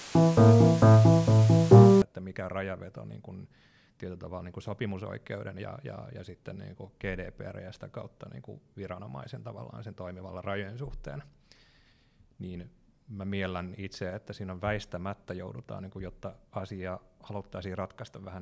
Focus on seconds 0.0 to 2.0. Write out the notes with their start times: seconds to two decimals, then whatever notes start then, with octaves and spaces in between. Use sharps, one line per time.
0.15 E3
0.37 A2 A#3
0.60 E3
0.82 A2
1.05 E3
1.27 A2
1.49 E3
1.71 A#2 G3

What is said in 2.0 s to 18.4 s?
että mikä rajaveto niin kuin tietyllä tavalla niin kuin sopimusoikeuden ja, ja, ja sitten niin kuin GDPR ja sitä kautta niin kuin viranomaisen tavallaan sen toimivalla rajojen suhteen, niin mä miellän itse, että siinä on väistämättä joudutaan, niin kuin, jotta asia haluttaisiin ratkaista vähän